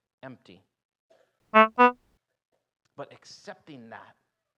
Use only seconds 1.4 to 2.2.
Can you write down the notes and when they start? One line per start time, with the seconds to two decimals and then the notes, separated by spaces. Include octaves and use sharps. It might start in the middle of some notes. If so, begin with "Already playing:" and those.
1.55 A3
1.79 B3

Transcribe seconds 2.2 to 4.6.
But accepting that,